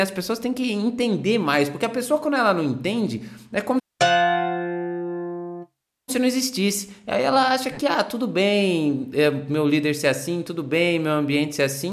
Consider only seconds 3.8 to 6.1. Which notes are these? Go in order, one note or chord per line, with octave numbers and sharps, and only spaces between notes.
F3 F#5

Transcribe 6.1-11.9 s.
se não existisse. Aí ela acha que ah, tudo bem, é, meu líder ser assim, tudo bem, meu ambiente ser assim.